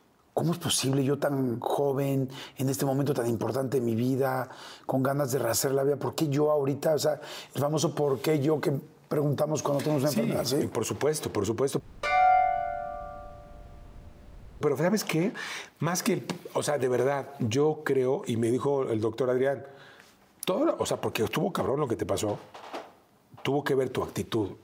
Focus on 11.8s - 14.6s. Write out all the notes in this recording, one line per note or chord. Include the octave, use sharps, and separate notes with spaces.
D5 F5 F#5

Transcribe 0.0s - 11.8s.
¿Cómo es posible yo tan joven, en este momento tan importante de mi vida, con ganas de rehacer la vida? ¿Por qué yo ahorita? O sea, el famoso ¿por qué yo que preguntamos cuando tenemos una enfermedad. ¿sí? Por supuesto, por supuesto.